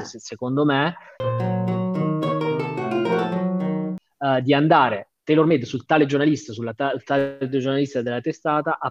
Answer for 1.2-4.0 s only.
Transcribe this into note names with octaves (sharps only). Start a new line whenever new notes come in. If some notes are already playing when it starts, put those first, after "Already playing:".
Already playing: A#2 C5
F#3
F#3
D#3
D#3 C#5
A#4
C3
A4
A2 F#4
F4
F3 A#4
F#4
A4
F#3
D#3